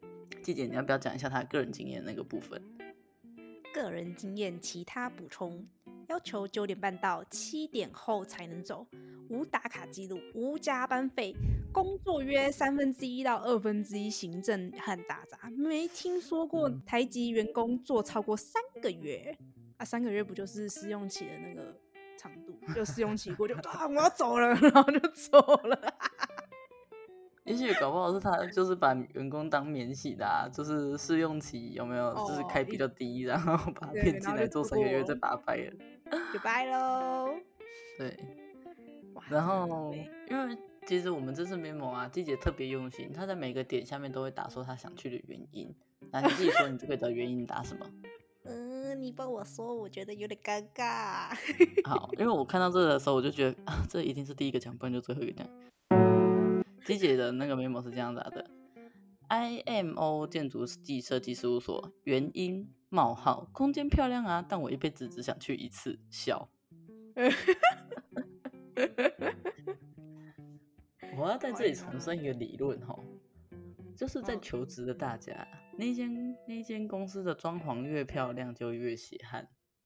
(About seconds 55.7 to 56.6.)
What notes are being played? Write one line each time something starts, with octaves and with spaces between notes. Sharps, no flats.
A2 F#3